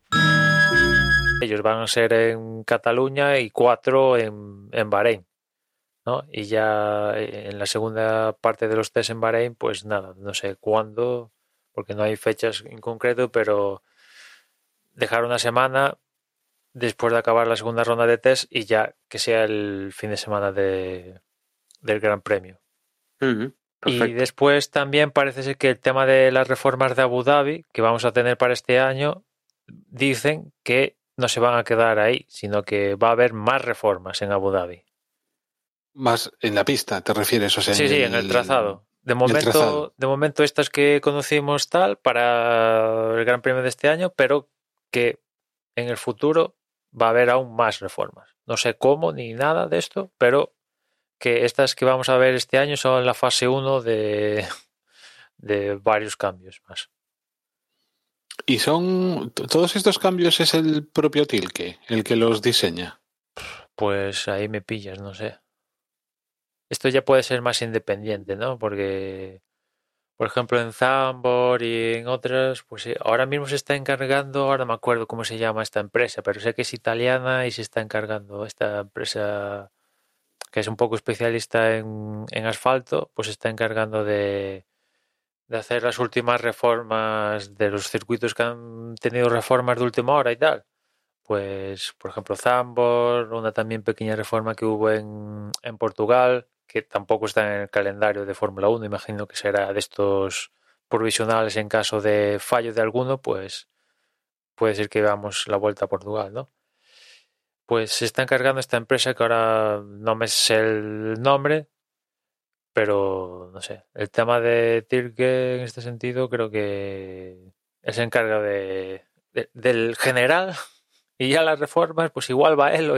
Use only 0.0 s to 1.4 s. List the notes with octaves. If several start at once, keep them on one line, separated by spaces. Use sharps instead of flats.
A2 D#3 G3 A#3 E6 G#6
A#1 C#3 F4